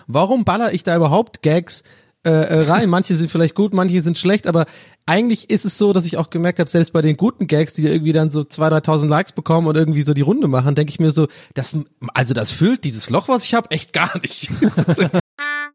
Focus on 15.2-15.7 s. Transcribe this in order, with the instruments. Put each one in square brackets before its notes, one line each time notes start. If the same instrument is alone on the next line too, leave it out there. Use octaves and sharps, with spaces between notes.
[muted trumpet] D4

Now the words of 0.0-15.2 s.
Warum baller ich da überhaupt Gags äh, äh, rein? Manche sind vielleicht gut, manche sind schlecht, aber eigentlich ist es so, dass ich auch gemerkt habe, selbst bei den guten Gags, die irgendwie dann so 2.000, 3.000 Likes bekommen und irgendwie so die Runde machen, denke ich mir so, das, also das füllt dieses Loch, was ich habe, echt gar nicht.